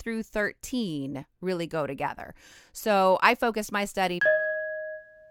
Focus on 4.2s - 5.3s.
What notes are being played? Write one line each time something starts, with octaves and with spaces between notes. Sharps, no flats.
D#5 G#6